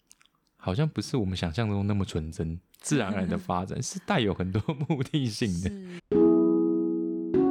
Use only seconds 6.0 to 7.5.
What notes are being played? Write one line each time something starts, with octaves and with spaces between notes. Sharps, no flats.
F#3 B3 E4 G#4
D3 A3 C#4 F#4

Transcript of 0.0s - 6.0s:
好像不是我们想象中那么纯真？自然而然的发展 是带有很多目的性的，